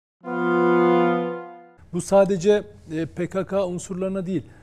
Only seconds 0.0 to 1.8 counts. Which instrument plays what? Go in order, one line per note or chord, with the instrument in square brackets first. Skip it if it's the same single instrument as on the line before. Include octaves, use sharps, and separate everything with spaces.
[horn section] F3 B3 F4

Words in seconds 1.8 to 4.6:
bu sadece e, PKK unsurlarına değil.